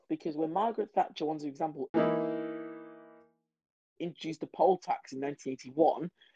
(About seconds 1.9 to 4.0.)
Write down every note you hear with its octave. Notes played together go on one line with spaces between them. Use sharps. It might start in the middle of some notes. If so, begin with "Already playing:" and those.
E3 A#3 D#4 E4